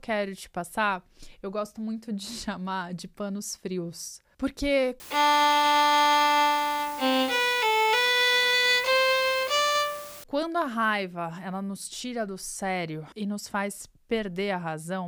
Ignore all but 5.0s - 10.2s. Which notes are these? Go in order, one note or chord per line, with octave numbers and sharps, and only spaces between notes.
D4
C4
B4
A4
B4
C5
D5